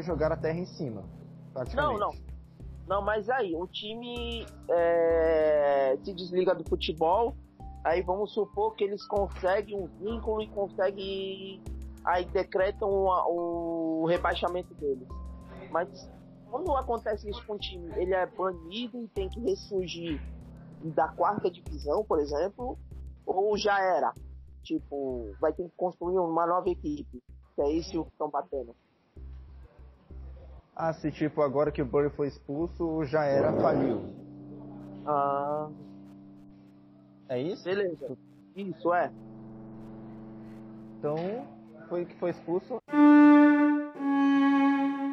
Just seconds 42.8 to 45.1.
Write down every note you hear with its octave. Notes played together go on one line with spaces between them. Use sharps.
D4
C#4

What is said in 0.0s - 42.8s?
jogar a terra em cima. Não, não. Não, mas aí, o time é, se desliga do futebol, aí vamos supor que eles conseguem um vínculo e conseguem. Aí decretam a- o rebaixamento deles. Mas quando acontece isso com o time, ele é banido e tem que ressurgir da quarta divisão, por exemplo, ou já era? Tipo, vai ter que construir uma nova equipe. Que é isso que estão batendo. Ah, se tipo, agora que o Burry foi expulso, já era, faliu. Ah, É isso? beleza. Isso é. Então, foi que foi expulso,